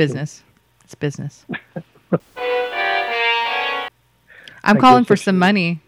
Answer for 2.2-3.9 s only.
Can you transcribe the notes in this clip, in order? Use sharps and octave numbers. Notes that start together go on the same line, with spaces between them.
G#2 B2 D3 B3 B4
F#2 B3 F4 G4 C#5 D5
A#3
D3 D#3 B3 C#4